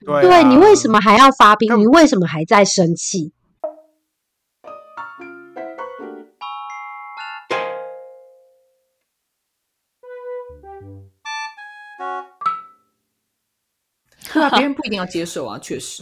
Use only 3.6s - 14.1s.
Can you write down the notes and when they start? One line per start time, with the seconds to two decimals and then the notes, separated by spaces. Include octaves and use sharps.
3.64 D#4
4.64 D5 D#5 D#6
4.97 A#5 C#6 E6 F6 A6
5.18 C#3 F4 D7
5.56 E4 C5 E5 F#5 B6
5.78 B4 C5 A#5 B5 C#6 F#6
5.98 A3 A#3 D4 F#4 G4 A#4
6.41 G#5 B5 C#6 E6
6.70 C7
7.17 A5 F6 F#6 A6 E7 F7
7.51 A#4 C5 D#5 F5 G5 G#5
10.03 B4
10.49 D2
10.63 G4
10.80 G2
11.25 A5 D6
11.57 G#5
11.99 C#4 F#4
12.41 D6 E6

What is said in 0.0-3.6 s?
对啊对你为什么还要发兵？你为什么还在生气？